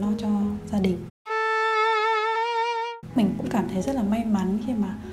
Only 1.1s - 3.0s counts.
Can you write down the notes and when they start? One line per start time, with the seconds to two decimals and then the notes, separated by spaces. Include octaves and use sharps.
1.28 A4
2.35 A#4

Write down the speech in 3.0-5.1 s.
Mình cũng cảm thấy rất là may mắn khi mà